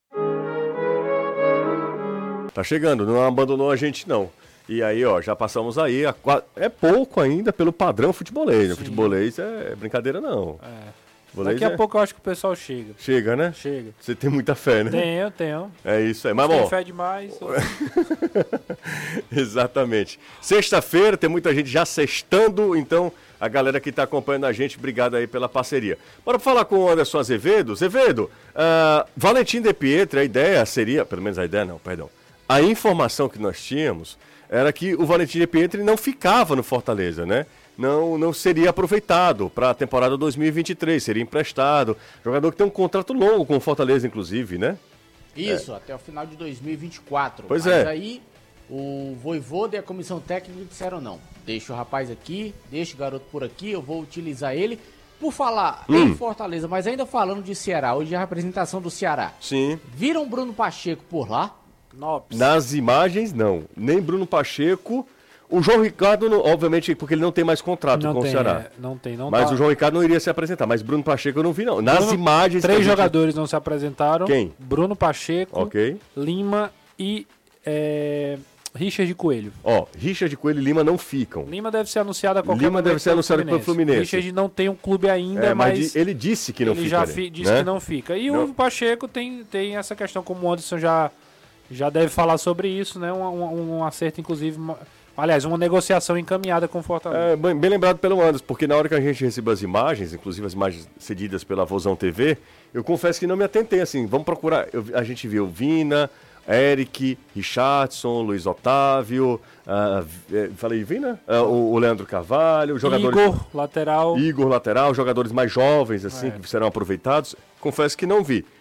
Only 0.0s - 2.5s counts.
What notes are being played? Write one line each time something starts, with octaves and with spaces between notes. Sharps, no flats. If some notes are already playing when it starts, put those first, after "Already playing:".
D#3 G#3 C#4 G#4
A#4
E3 G#3 C#4 B4
C#5
D#3 G#3 C#4 C#5
E4
G3 C#4 G#4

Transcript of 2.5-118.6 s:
Tá chegando, não abandonou a gente não. E aí, ó, já passamos aí, a é pouco ainda pelo padrão futebolês. né? Sim. Futebolês é brincadeira não. É. Futebolês Daqui a é- pouco eu acho que o pessoal chega. Chega, né? Chega. Você tem muita fé, né? Tenho, tenho. É isso aí. Mas Tem bom, fé demais. exatamente. Sexta-feira tem muita gente já sextando, então a galera que está acompanhando a gente, obrigado aí pela parceria. Bora falar com o Anderson Azevedo. Azevedo, ah, Valentim De Pietri, a ideia seria, pelo menos a ideia não, perdão. A informação que nós tínhamos era que o Valentim De Pietri não ficava no Fortaleza, né? Não, não seria aproveitado para a temporada 2023, seria emprestado. Jogador que tem um contrato longo com o Fortaleza, inclusive, né? Isso, até o final de 2024. Pois Mas é. aí o Voivoda e a comissão técnica disseram não. Deixa o rapaz aqui, deixa o garoto por aqui, eu vou utilizar ele. Por falar Hum. em Fortaleza, mas ainda falando de Ceará, hoje é a representação do Ceará. Sim. Viram Bruno Pacheco por lá? Nops. Nas imagens, não. Nem Bruno Pacheco. O João Ricardo, não- obviamente, porque ele não tem mais contrato Não com tem, o Ceará. é, não tem, não Mas tá. o João Ricardo não iria se apresentar. Mas Bruno Pacheco eu não vi, não. Nas Bruno- imagens. Três gente- jogadores não se apresentaram. Quem? Bruno Pacheco, Ok. Lima e é, Richard Coelho. Ó, Richard Coelho e Lima não ficam. Lima deve ser anunciado a qualquer Lima deve ser anunciado pelo Fluminense. Richard não tem um clube ainda, É, mas mas ele disse que não ele fica. já né? disse Né? que não fica. E Não. o Pacheco tem, tem essa questão, como o Anderson já, já deve falar sobre isso, né? Um, um, um acerto, inclusive. Aliás, uma negociação encaminhada com o Fortaleza. É, bem, bem lembrado pelo Anderson, porque na hora que a gente recebeu as imagens, inclusive as imagens cedidas pela Vozão TV, eu confesso que não me atentei assim. Vamos procurar. eu a gente viu Vina, Eric, Richardson, Luiz Otávio, vi- eh, falei Vina? Ah, o, o Leandro Carvalho, jogadores. Igor, lateral. Igor lateral, jogadores mais jovens, assim, É. que serão aproveitados. Confesso que não vi.